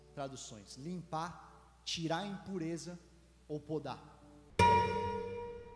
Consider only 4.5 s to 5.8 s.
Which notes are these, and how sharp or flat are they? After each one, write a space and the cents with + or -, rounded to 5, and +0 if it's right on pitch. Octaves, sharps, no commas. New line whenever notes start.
A#4 +35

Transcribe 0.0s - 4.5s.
traduções: limpar, tirar impureza ou podar.